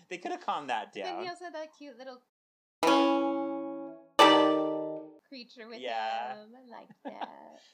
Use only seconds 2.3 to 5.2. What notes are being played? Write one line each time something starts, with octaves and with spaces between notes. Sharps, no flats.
E3 C#4
D#3 G4 A4 D5